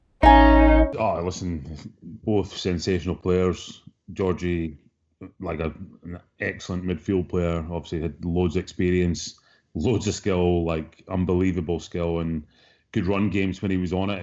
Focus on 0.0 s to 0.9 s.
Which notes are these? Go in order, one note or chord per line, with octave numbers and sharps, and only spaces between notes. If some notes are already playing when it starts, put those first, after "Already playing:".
A1 C#4 D#4 E5 G#5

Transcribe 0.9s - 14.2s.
Oh, listen, both sensational players. Georgie, like a, an excellent midfield player. Obviously, had loads of experience, loads of skill, like unbelievable skill, and could run games when he was on it.